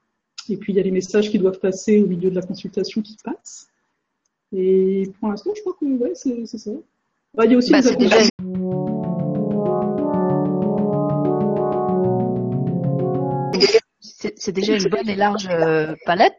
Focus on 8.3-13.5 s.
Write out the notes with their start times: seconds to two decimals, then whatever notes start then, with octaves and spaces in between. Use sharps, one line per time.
8.39 F#3
8.55 F#3
8.72 D3
8.87 A3
9.04 F3
9.19 D3
9.35 G#3
9.51 G#3
9.66 F#4
9.82 G#3
9.98 D4
10.14 F#3
10.30 D3
10.45 F#3
10.62 G#3
10.78 G#3
10.93 D3
11.10 D3
11.25 F#4
11.41 G#3
11.57 F#4
11.72 F#4
11.89 F#3
12.04 B2
12.20 A3
12.36 B2
12.52 C#3
12.67 F3
12.84 C#3
12.99 F#4
13.15 C#4
13.31 C#3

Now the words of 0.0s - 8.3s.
Et puis il y a les messages qui doivent passer au milieu de la consultation qui passent. Et pour l'instant, je crois que ouais, c'est ça. Bah, il y a aussi bah,